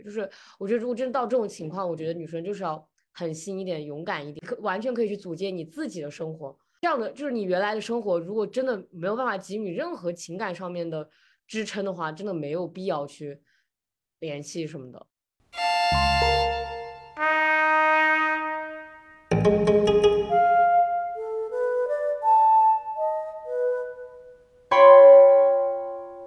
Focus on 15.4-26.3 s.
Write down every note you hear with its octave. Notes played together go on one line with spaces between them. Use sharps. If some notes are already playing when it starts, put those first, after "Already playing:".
F5 A5
C#2 C6
A#4
D#4
A1
G#3
G#3
G#4
G#4
F5
A4
B4
D5
A5
D#5
B4
F4 C#5 G5 B5 C6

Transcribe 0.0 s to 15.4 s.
就是我觉得如果真的到这种情况，我觉得女生就是要狠心一点，勇敢一点，可完全可以去组建你自己的生活。这样的就是你原来的生活，如果真的没有办法给予任何情感上面的支撑的话，真的没有必要去联系什么的。